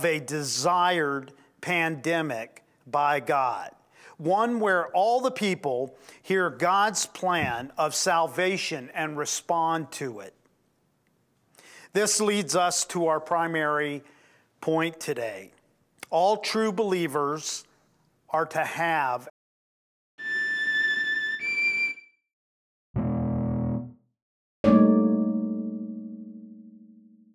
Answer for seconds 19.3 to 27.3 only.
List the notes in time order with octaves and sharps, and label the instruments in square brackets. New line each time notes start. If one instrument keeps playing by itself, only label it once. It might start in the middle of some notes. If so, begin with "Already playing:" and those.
[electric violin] A6
D7
[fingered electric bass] B2 G#3 B3
[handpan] G3 A3 A#3 D#4 C#5 D5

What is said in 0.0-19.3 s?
a desired pandemic by God, one where all the people hear God's plan of salvation and respond to it. This leads us to our primary point today. All true believers are to have